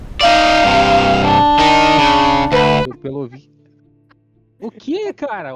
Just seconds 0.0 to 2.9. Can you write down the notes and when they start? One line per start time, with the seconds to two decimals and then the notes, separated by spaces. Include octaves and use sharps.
0.21 D#4 D5 F5
0.64 G2 C3
1.24 D4
1.59 D#3 D#4
1.98 C#3
2.52 D2 B4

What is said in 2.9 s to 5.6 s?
eu pelo ouvi. O que, cara?